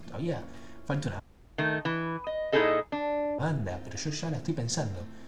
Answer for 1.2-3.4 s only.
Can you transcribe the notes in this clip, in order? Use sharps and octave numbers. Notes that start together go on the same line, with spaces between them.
D#3 A3
E3
D#5
A#2 D#4 E4 G#4 A4 D#5
D4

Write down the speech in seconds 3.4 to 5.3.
banda, pero yo ya la estoy pensando.